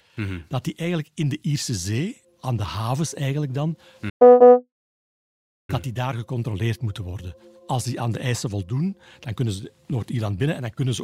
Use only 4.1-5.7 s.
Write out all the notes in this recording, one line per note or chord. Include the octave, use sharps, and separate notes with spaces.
B3
B3